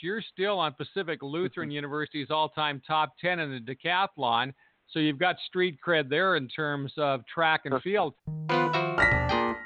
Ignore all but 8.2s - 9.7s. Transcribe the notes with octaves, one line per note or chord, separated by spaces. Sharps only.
D#3
F3 B3 F4 B4
F3 F#4 E5
D4 F6 A#6 B6
A#1 D#2 B2
A#2 A3 A#3 G#4 G5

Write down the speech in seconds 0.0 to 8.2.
You're still on Pacific Lutheran mm-hmm. University's all-time top 10 in the decathlon. So you've got street cred there in terms of track and field.